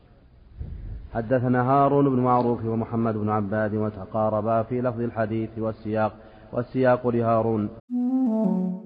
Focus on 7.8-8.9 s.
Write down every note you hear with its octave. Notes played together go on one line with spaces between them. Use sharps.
B3
C4
A3
F#3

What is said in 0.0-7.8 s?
حدثنا هارون بن معروف ومحمد بن عباد وتقاربا في لفظ الحديث والسياق والسياق لهارون.